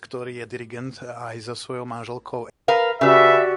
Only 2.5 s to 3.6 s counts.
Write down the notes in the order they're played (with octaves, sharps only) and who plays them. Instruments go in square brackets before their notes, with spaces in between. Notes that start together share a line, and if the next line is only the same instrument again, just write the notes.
[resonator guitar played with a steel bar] A#4 B4 F5
[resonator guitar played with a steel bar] C#3 B4 [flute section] F#4 G4 D5 [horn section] E5